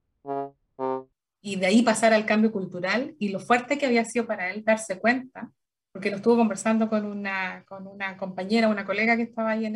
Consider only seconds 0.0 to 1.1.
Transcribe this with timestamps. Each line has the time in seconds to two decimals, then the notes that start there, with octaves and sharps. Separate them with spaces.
0.27 C#3
0.79 C3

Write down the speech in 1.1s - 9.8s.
y de ahí pasar al cambio cultural y lo fuerte que había sido para él darse cuenta porque lo estuvo conversando con una, con una compañera, una colega que estaba ahí en